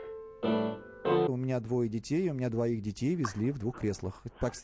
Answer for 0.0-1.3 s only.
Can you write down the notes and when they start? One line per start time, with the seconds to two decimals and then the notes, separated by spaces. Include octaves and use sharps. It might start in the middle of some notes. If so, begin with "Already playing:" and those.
Already playing: A4 C5
0.43 A2 G3 D4 G4 B4
1.05 D3 F3 B3 A4 C5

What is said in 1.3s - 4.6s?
У меня двое детей, у меня двоих детей везли в двух креслах. Такси,